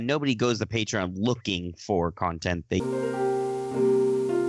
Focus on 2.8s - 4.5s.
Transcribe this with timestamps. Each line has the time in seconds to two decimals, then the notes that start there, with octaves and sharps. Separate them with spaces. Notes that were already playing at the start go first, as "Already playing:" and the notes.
Already playing: C3 A#3 A#4
2.92 C5
3.03 A#4
3.13 G4
3.71 C3 G3 A#3
4.29 F4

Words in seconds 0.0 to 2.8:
nobody goes to Patreon looking for content. They